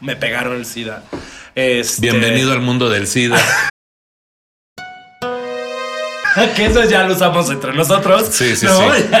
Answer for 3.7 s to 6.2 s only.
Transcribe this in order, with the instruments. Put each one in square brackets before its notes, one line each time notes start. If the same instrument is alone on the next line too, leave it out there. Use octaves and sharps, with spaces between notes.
[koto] F#5
[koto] B3 [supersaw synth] C5 D#5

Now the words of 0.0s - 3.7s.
Me pegaron el SIDA. Este... Bienvenido al mundo del SIDA.